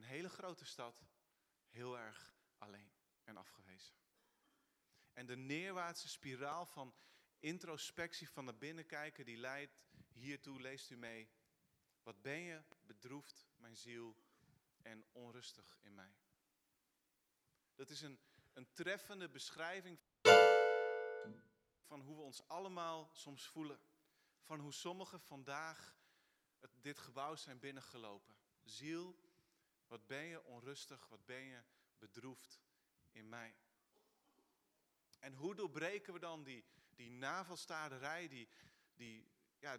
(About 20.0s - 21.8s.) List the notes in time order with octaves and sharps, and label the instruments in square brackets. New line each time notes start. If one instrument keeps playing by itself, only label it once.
[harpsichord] A4 B4 D5 F5